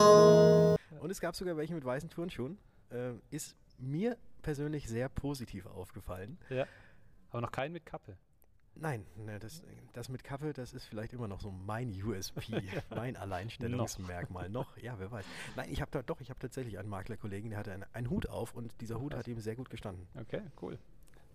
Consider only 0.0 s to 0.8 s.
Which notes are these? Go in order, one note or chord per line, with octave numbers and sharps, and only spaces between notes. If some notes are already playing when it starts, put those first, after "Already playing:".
Already playing: E3 G#3 A#3 E4 A#4
E3 A#3 E4 A#4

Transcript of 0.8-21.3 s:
Und es gab sogar welche mit weißen Turnschuhen. Äh, ist mir persönlich sehr positiv aufgefallen. Ja. Aber noch keinen mit Kappe. Nein, ne, das, das mit Kappe, das ist vielleicht immer noch so mein USP, mein Alleinstellungsmerkmal. noch. Ja, wer weiß. Nein, ich habe da doch, ich habe tatsächlich einen Maklerkollegen, der hatte einen, einen Hut auf und dieser Hut Was? hat ihm sehr gut gestanden. Okay, cool.